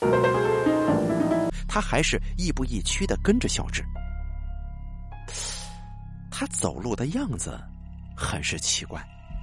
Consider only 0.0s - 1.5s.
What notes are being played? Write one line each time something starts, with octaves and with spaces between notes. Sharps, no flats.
C#2 B2 F#3 A#4
C5
C5
G#4
A4
D#4
A#1 A2 E3 G3 A#3 D4
E4
D#4
E4